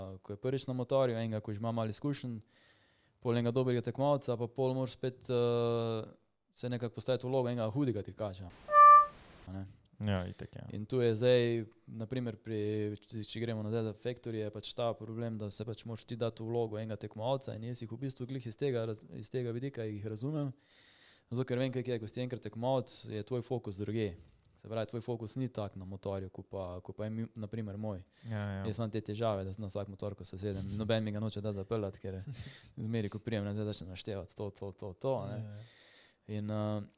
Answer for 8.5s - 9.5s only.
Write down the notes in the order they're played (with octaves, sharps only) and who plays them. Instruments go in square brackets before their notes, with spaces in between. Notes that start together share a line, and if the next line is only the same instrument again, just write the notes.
[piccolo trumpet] D5